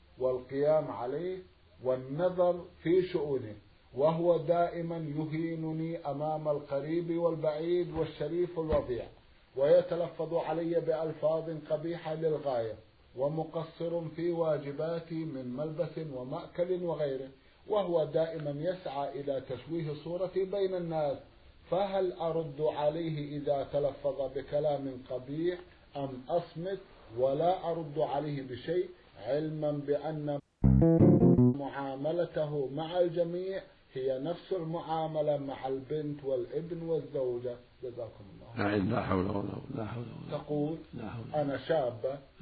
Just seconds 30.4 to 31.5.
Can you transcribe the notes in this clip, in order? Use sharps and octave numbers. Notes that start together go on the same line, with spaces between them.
C2
E3
A2 D3 F3 F#3
C3 F3 A#3
B2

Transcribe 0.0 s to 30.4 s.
والقيام عليه والنظر في شؤونه وهو دائما يهينني أمام القريب والبعيد والشريف الوضيع ويتلفظ علي بألفاظ قبيحة للغاية ومقصر في واجباتي من ملبس ومأكل وغيره وهو دائما يسعى إلى تشويه صورتي بين الناس. فهل أرد عليه إذا تلفظ بكلام قبيح أم أصمت؟ ولا أرد عليه بشيء علما بأن